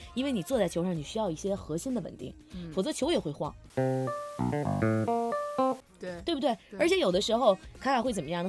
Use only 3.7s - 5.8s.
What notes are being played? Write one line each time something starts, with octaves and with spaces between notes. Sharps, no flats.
C3
D5
B1
D3
G1
A2
A#3
D5
C4